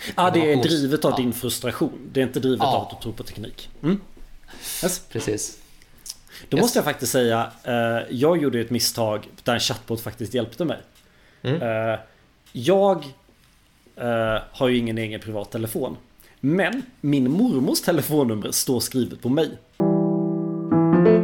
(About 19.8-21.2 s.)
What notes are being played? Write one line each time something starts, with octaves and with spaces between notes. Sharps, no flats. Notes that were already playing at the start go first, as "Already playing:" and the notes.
Already playing: E3 G3
E3
F3
A3